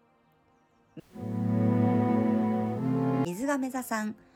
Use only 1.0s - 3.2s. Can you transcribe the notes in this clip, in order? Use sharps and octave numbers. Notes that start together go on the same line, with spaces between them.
A2 F#3 B3
C3 E3 A3 C#4 F4